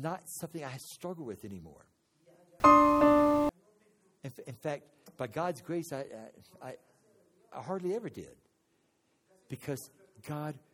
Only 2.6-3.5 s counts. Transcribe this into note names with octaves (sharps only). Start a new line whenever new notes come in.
D4 C6 D#6
D4